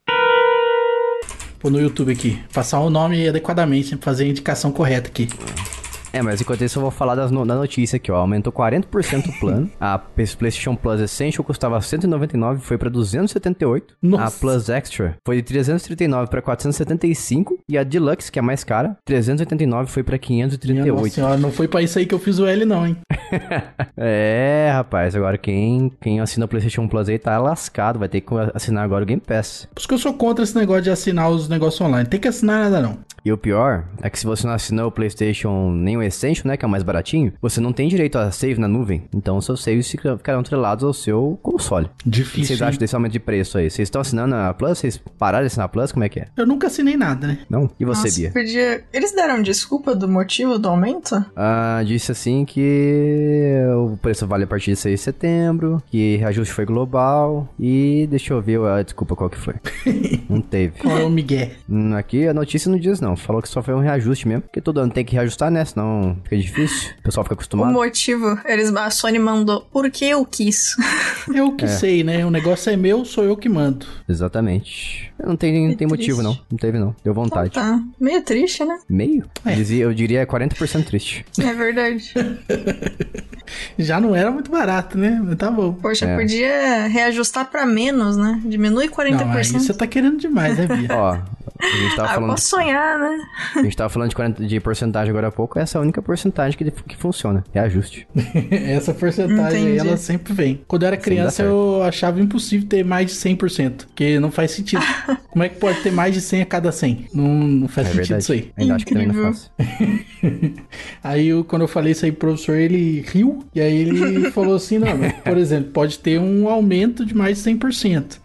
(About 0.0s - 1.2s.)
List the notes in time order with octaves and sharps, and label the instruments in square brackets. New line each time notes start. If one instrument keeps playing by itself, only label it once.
[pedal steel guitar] A#4 B4